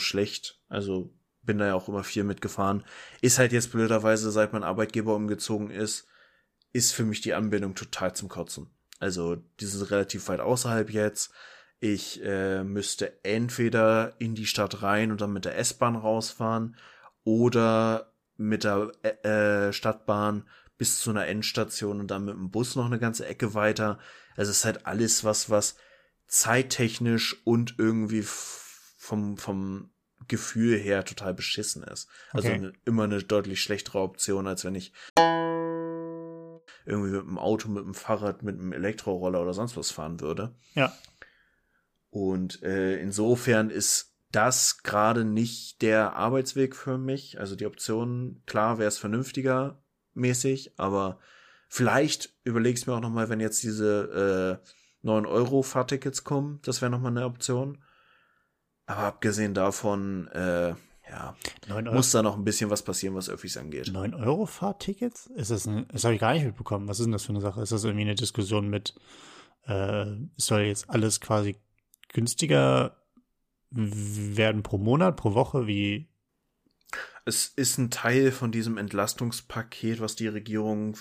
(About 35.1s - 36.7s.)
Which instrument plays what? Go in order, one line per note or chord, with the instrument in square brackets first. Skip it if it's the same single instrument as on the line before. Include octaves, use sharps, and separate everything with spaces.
[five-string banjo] E3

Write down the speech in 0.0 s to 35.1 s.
schlecht. Also bin da ja auch immer viel mitgefahren. Ist halt jetzt blöderweise, seit mein Arbeitgeber umgezogen ist, ist für mich die Anbindung total zum Kotzen. Also, die sind relativ weit außerhalb jetzt. Ich äh, müsste entweder in die Stadt rein und dann mit der S-Bahn rausfahren oder mit der äh, Stadtbahn bis zu einer Endstation und dann mit dem Bus noch eine ganze Ecke weiter. Also es ist halt alles was, was zeittechnisch und irgendwie vom, vom Gefühl her total beschissen ist. Also okay. immer eine deutlich schlechtere Option, als wenn ich